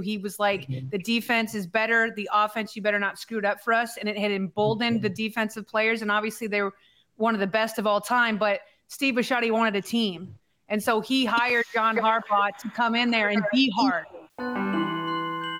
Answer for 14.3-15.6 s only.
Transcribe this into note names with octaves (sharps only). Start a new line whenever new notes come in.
B3 A5 C6 F#6 A6
G3
E3 C6 F#6 C7 F#7
C6 F#6 C7 F#7
G6 C7 F#7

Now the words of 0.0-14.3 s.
He was like, mhm. the defense is better, the offense, you better not screw it up for us. And it had emboldened the defensive players. And obviously, they were one of the best of all time. But Steve Bisciotti wanted a team. And so he hired John Harbaugh to come in there and be hard.